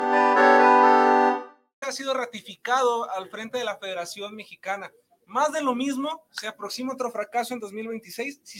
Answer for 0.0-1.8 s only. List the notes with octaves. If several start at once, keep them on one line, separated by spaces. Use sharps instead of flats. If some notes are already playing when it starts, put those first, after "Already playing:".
Already playing: B3 D4 G4
B4 D5
B3 D4 G4 A4 C#5
B4
A4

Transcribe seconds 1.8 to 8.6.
ha sido ratificado al frente de la Federación Mexicana. Más de lo mismo, se aproxima otro fracaso en 2026 si